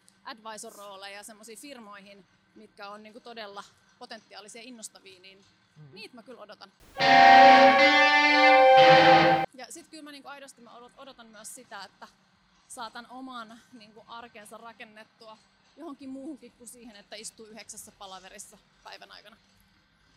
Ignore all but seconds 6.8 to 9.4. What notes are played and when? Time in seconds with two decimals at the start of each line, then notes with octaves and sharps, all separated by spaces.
7.01 A#3 C4 C#5 G5
7.79 D4
8.28 C5 G5
8.77 E2 D#3